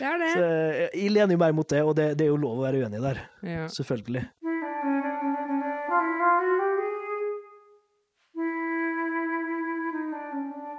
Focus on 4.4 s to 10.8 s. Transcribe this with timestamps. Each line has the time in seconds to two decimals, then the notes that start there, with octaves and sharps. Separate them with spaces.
4.42 E4
4.61 D4
4.82 C#4
5.01 D4
5.21 C#4
5.33 D4
5.46 C#4
5.60 D4
5.89 F4
5.99 E4
6.19 F4
6.38 F#4
6.58 G4
6.77 G#4
8.34 E4
9.92 D#4
10.12 D4
10.31 C#4
10.50 D4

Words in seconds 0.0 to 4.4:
Det er det. Så eh, jeg lener jo mer mot det, og det, det er jo lov å være uenig der, Ja. selvfølgelig.